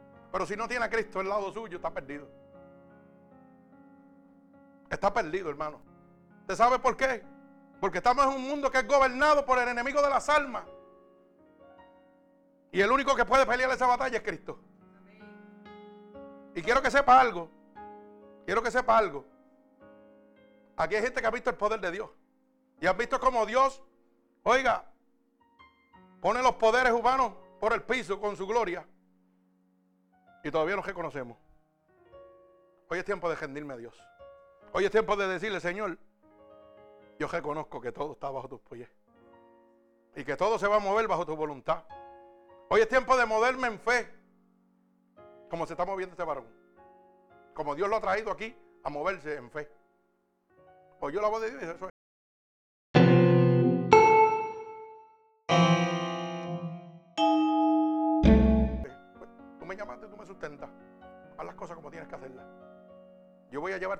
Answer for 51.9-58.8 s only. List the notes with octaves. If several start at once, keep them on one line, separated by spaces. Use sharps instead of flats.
C3 F3 B3
A4
E3 F3 C4
D#4 E5 G#5
C2 G3 A3